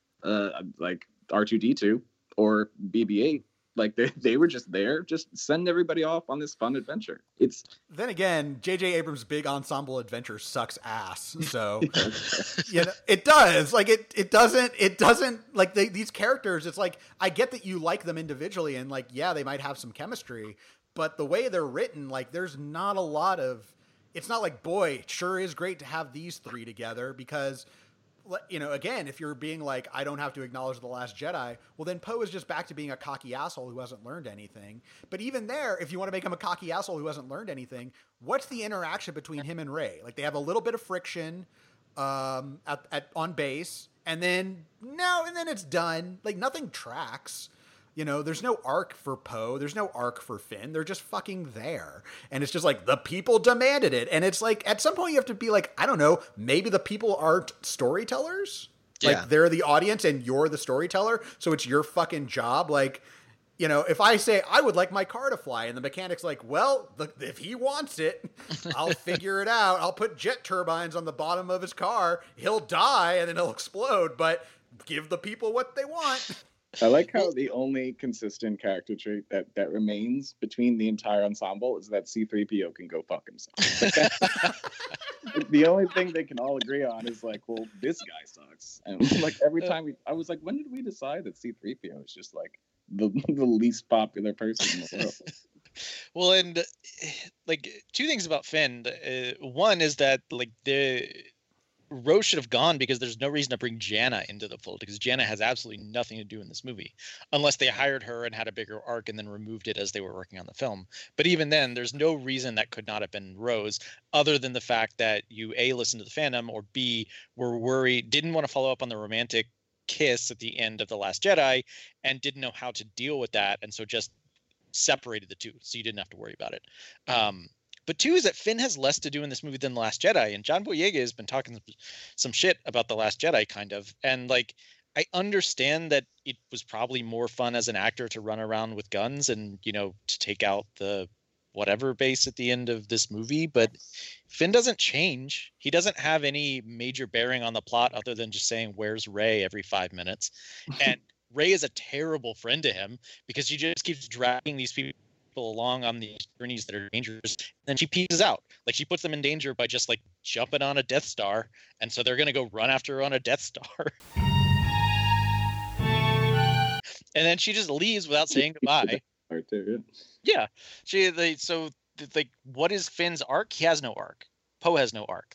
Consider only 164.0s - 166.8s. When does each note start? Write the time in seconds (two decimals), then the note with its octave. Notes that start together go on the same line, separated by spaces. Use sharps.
164.16 F#1 G#2 C3 A#5
164.61 G#1 G#2 G#5 A#5
165.79 B2 D#3 F3 A3 A5 C#6
166.32 G5 F#6